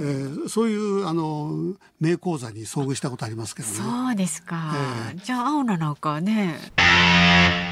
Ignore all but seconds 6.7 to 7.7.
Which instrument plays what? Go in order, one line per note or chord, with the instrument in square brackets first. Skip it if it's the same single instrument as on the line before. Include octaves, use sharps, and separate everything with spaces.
[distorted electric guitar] F2